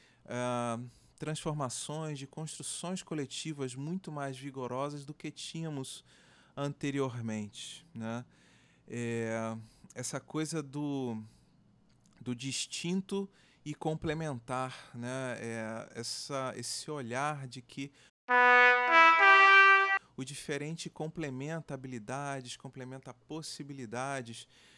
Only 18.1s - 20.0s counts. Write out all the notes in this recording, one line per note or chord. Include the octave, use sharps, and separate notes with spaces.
B3
E4
G4